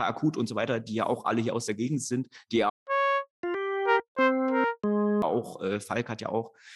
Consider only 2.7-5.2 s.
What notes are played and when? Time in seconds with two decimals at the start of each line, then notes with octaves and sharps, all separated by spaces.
2.90 C#5
3.43 F4
3.54 G4
3.87 A#4
4.18 C4 C5
4.51 A#4
4.84 G#3